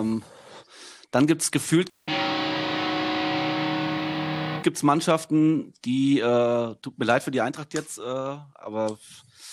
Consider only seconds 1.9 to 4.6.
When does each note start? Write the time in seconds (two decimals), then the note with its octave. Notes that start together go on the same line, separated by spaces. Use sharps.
2.08 D#3 F#3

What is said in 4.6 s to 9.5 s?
gibt's Mannschaften, die äh, tut mir leid für die Eintracht jetzt, äh, aber